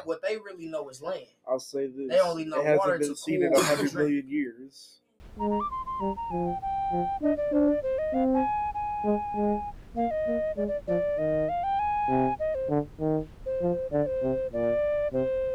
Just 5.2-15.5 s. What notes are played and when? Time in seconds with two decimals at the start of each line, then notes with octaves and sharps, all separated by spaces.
5.39 G#3 A#5
5.50 A#5
5.60 D6
5.71 C6
5.86 C6
6.00 G3 A#5
6.16 A#5
6.31 F3 G#5
6.46 G5
6.62 G5
6.92 F3
7.22 D4 D#5
7.37 D5
7.52 D4 C5
7.68 D5
7.83 C5
7.98 D#5
8.13 C4 F5
8.34 G#5
8.74 G#5
9.04 G#3
9.35 G#3
9.96 A#3 F5
10.11 D#5
10.27 A#3
10.57 G#3 D5
10.68 D5
10.88 F3 D5
11.18 D#3 D#5
11.49 F5
11.63 G5
11.79 G#5
12.09 C3
12.40 D#5
12.55 C5
12.69 D3
13.00 D#3
13.46 C5
13.62 F3
13.91 D3 D5
14.06 C5
14.23 C3
14.53 A#2 D5
15.13 C3 C5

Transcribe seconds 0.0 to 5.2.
What they really know is land. I'll say this: They only know it hasn't water been to seen in cool a hundred and drink. million years,